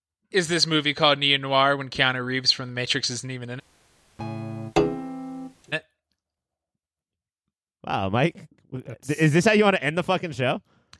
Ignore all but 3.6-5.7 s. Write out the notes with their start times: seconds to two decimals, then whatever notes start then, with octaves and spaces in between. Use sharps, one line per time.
4.19 A2 C#3 G#5
4.76 E2 E3 C4 D4